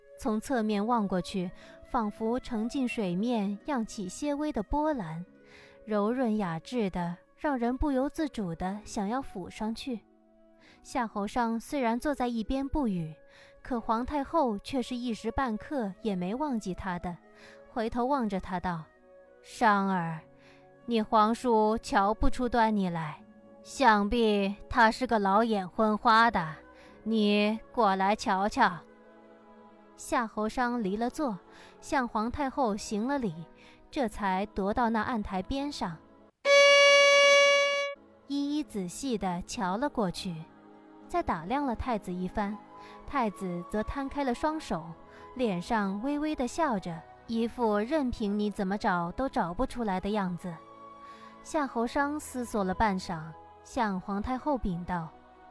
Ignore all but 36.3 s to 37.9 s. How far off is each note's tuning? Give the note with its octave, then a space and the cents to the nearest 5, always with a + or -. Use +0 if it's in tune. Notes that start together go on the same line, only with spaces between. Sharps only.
C#5 +35